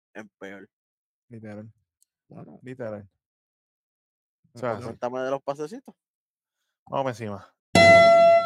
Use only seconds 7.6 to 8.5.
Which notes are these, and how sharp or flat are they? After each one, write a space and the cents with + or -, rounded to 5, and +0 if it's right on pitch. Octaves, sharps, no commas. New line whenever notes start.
E5 +40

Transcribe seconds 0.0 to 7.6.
en peor. Literal. Bueno, Literal. me sea, de los pasecitos. Vamos encima.